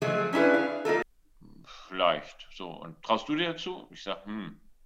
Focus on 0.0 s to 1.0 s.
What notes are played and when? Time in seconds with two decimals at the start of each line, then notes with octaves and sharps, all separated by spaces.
0.02 F3 F#3 G#3 A3 G#4
0.33 C#4 D4 E4 G#4 B4
0.54 F5
0.85 A#3 D#4 F4 A4